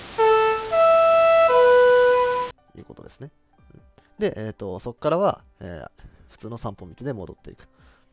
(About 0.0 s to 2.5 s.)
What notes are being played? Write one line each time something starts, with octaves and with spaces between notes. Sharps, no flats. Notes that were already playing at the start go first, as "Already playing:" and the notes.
A4
E5
B4